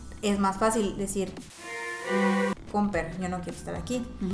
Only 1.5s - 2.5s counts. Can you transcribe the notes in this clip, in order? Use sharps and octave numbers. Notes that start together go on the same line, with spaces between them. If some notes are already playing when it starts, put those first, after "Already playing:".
F4 A#4
G3 F#4 G4 B4 C5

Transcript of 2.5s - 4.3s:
comper, yo no quiero estar aquí.